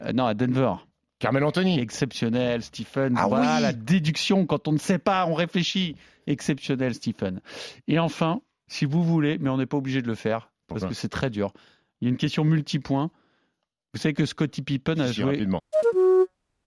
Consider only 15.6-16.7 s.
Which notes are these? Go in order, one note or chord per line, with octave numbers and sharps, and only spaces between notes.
D#5
A#4
F#4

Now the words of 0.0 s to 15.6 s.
Euh, non, à Denver. Carmel Anthony. Exceptionnel, Stephen. Ah voilà oui. la déduction quand on ne sait pas, on réfléchit. Exceptionnel, Stephen. Et enfin, si vous voulez, mais on n'est pas obligé de le faire parce que c'est très dur. Il y a une question multipoint. Vous savez que Scottie Pippen a joué rapidement.